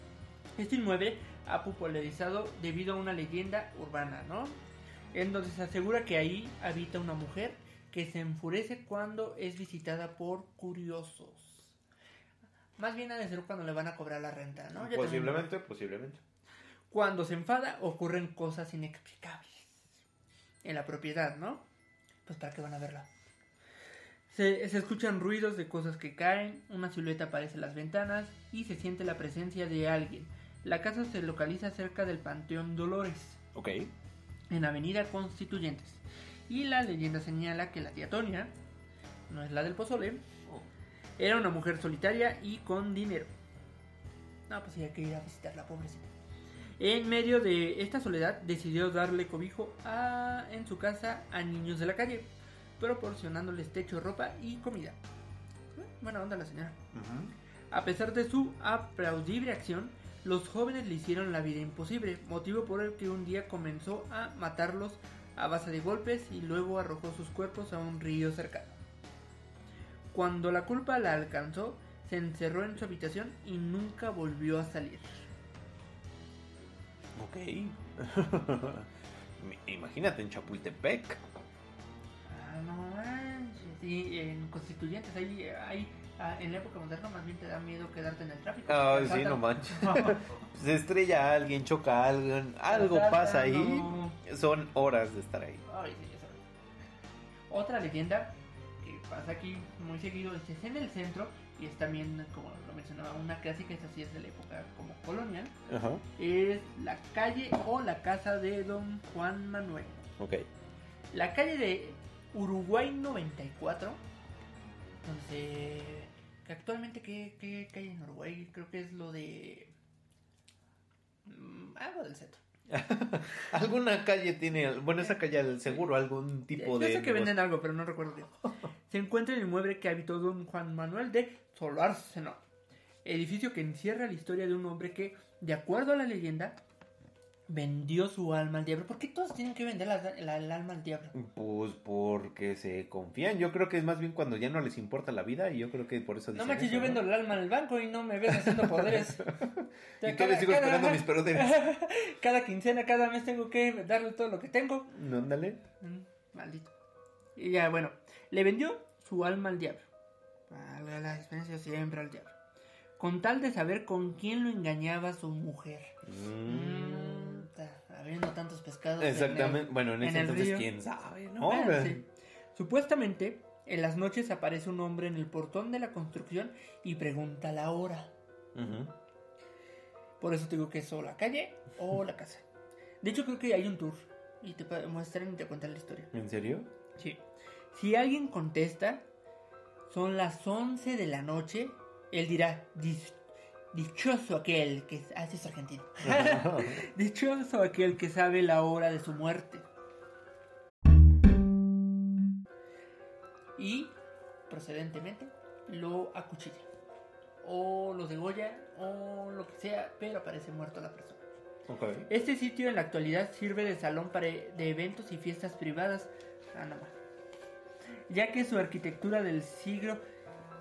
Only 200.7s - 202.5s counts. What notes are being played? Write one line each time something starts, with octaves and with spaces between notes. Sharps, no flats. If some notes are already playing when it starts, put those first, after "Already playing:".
D#2
G3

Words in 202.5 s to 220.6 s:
Y, procedentemente, lo acuchilla. O lo degolla, o lo que sea, pero aparece muerto la persona. Ok. Este sitio en la actualidad sirve de salón para de eventos y fiestas privadas, ah, no más. ya que su arquitectura del siglo